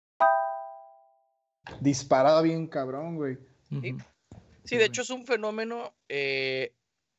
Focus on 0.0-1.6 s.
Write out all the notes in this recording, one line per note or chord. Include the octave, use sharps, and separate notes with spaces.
E5 G5 B5 D#6 G6